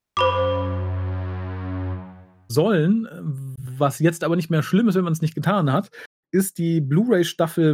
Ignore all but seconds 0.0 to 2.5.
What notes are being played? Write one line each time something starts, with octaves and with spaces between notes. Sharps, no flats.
F#2 C5 B5 D6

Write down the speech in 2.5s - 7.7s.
sollen, was jetzt aber nicht mehr schlimm ist, wenn man es nicht getan hat, ist die Blu-ray Staffel